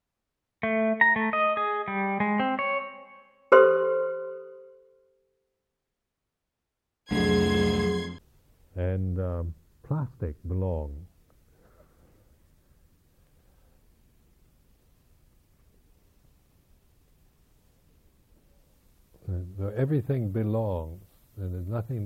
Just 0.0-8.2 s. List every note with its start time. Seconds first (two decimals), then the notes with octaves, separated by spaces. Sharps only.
0.63 A3
1.01 A#5
1.16 A3
1.33 D#5
1.57 G#4
1.88 G3
2.20 G#3
2.40 C4
2.59 C#5
3.52 G4 A4 B4 C5 C6
7.11 C2 F2 F#3 A3 D4 G#4 C6 G#6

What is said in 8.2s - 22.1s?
and um, plastic belong. So everything belongs, and there's nothing